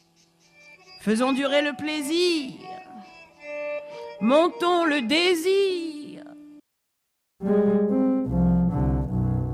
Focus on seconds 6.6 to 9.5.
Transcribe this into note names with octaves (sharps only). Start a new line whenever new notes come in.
G3 G#3
C4
C2 F3
C2 D3
B1 F#2